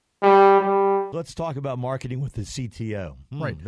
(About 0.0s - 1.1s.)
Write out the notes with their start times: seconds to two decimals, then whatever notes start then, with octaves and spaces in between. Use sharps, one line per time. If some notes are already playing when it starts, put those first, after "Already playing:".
0.22 G3
0.60 G3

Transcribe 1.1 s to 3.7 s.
Let's talk about marketing with the CTO. Hmm, Right.